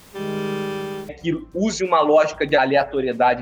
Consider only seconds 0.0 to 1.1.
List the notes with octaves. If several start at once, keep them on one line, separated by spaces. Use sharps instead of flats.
D#3 G3 G#3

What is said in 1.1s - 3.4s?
que use uma lógica de aleatoriedade